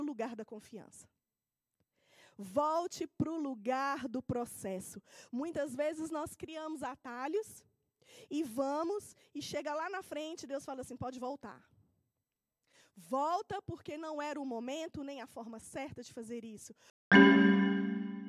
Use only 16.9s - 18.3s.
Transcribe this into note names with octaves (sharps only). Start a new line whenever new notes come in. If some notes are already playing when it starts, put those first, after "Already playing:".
G3 A3 C#4 G4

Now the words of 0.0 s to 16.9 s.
lugar da confiança. Volte para o lugar do processo. Muitas vezes nós criamos atalhos e vamos e chega lá na frente, Deus fala assim: "Pode voltar". Volta porque não era o momento nem a forma certa de fazer isso.